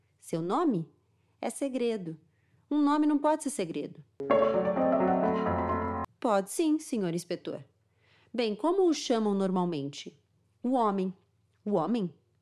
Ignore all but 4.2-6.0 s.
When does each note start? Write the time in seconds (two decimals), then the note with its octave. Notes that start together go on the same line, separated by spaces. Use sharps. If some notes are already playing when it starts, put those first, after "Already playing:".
Already playing: C#3
4.30 A3 C#5
4.42 C#5
4.54 F#3 D5
4.65 D5
4.76 C4 D#5
4.92 E5
5.00 F#3
5.07 F#5
5.23 A3 B5
5.34 C6
5.46 F2 B5
5.58 B5
5.69 A3 C6
5.82 B5